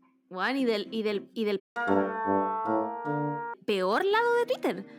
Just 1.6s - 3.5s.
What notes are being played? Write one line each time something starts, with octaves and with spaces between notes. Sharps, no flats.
A#3
G2 A3
G2
A2 A#3
D3 A#3